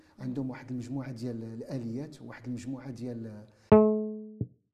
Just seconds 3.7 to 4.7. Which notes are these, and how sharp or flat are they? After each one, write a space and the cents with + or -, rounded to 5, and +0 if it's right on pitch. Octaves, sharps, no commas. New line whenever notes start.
A3 -45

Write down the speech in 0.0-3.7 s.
عندهم واحد المجموعة ديال الآليات واحد المجموعة ديال